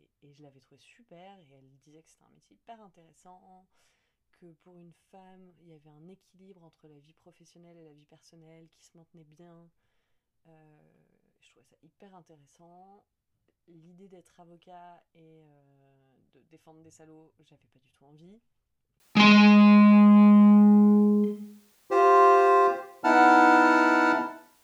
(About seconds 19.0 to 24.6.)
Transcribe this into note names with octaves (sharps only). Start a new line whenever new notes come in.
G#3 C6
F4 G4 C5
B3 D#4 E4 F#5 A5 F6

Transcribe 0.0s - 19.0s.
et je l'avais trouvée super et elle disait que c'était un métier hyper intéressant, que pour une femme, il y avait un équilibre entre la vie professionnelle et la vie personnelle qui se maintenait bien. Euh, je trouvais ça hyper intéressant. L'idée d'être avocat et euh, de défendre des salauds, j'avais pas du tout envie.